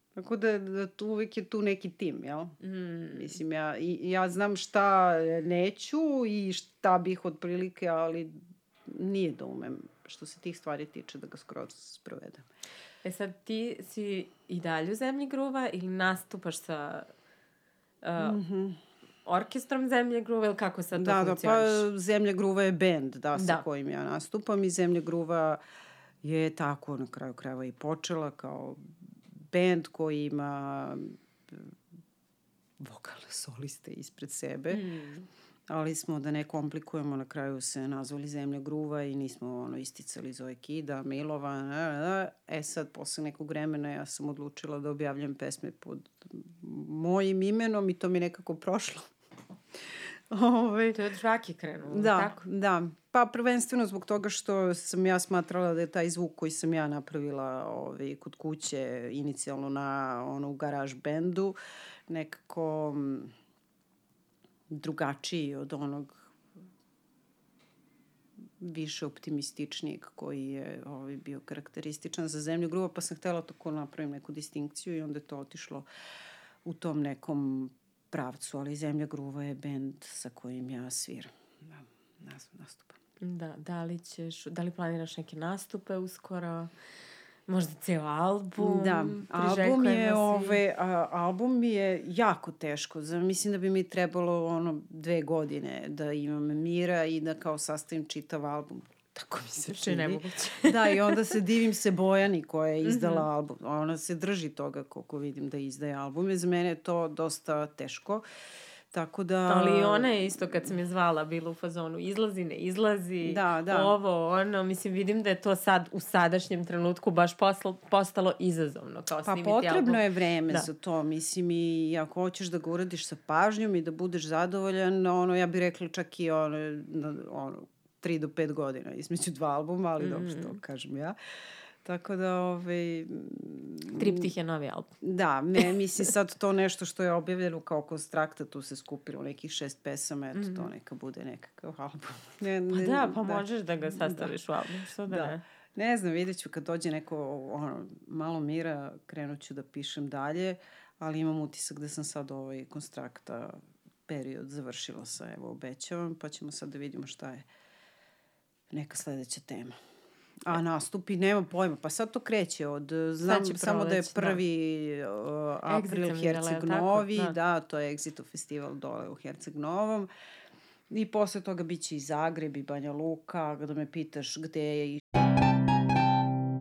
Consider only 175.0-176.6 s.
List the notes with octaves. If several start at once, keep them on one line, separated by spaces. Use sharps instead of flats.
C3 E3 G3 F#5 G#5
G#5
G5 A5
G#5 A#5
G#5
G5 A5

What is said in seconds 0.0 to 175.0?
Tako da, da tu uvek je tu neki tim, jel? Mm. Mislim, ja, i, ja znam šta neću i šta bih otprilike, ali nije da umem što se tih stvari tiče da ga skroz sprovedem. E sad ti si i dalje u Zemlji gruva ili nastupaš sa uh, mm -hmm. orkestrom Zemlje gruva ili kako sad to da, funkcioniš? Da, pa Zemlja gruva je bend, da, sa da. kojim ja nastupam i Zemlja gruva je tako na kraju krajeva i počela kao bend koji ima vokalne soliste ispred sebe. Mm ali smo da ne komplikujemo, na kraju se nazvali Zemlja gruva i nismo ono, isticali Zoe Kida, Milova, ne, ne. e sad posle nekog vremena ja sam odlučila da objavljam pesme pod mojim imenom i to mi nekako prošlo. Ove, to je od žvake krenulo, da, tako? Da, pa prvenstveno zbog toga što sam ja smatrala da je taj zvuk koji sam ja napravila ove, kod kuće inicijalno na ono, u garaž bendu nekako drugačiji od onog više optimističnijeg koji je ovaj, bio karakterističan za zemlju gruba, pa sam htela tako napravim neku distinkciju i onda je to otišlo u tom nekom pravcu, ali Zemlja gruva je bend sa kojim ja sviram. Da, nastupam. Da, da li ćeš, da li planiraš neke nastupe uskoro? Možda ceo album. Da, album je, ove, a, album je jako teško. Mislim da bi mi trebalo ono dve godine da imam mira i da kao sastavim čitav album. Tako mi se čini. nemoguće. da, i onda se divim se Bojani koja je izdala mm -hmm. album. Ona se drži toga koliko vidim da izdaje album. Za mene je to dosta teško. Tako da... Ali ona je isto kad sam je zvala bila u fazonu izlazi, ne izlazi, da, da. ovo, ono, mislim vidim da je to sad u sadašnjem trenutku baš poslo, postalo izazovno kao pa snimiti album. Pa potrebno je vreme da. za to, mislim i ako hoćeš da ga uradiš sa pažnjom i da budeš zadovoljan, ono, ja bih rekla čak i ono, ono 3 do 5 godina između dva albuma, ali mm -hmm. dobro što kažem ja. Tako da, ovaj... Triptih je novi album. Da, me, mislim sad to nešto što je objavljeno kao konstrakta, tu se skupilo nekih šest pesama, eto mm -hmm. to neka bude nekakav album. Ne, ne, pa da, pa da. možeš da ga sastaviš da. u album, što da, da. ne? Ne znam, vidjet ću kad dođe neko ono, malo mira, krenut ću da pišem dalje, ali imam utisak da sam sad ovaj konstrakta period završila sa, evo, obećavam, pa ćemo sad da vidimo šta je neka sledeća tema. A nastupi, nema pojma. Pa sad to kreće od, znam samo da je da. prvi da. uh, april Herceg Novi, da. da, to je Exito festival dole u Herceg Novom. I posle toga biće i Zagreb i Banja Luka, da me pitaš gde je i